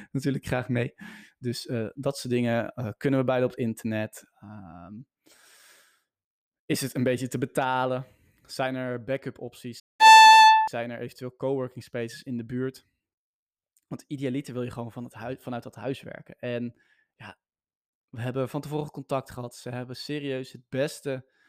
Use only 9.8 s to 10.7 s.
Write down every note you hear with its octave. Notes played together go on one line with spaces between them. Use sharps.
A5